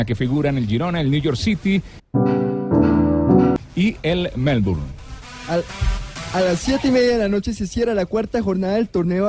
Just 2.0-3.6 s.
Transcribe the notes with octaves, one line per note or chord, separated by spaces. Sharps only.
C#3 G3 B3
E2 D3 A3 E4
C#3 F#3 B3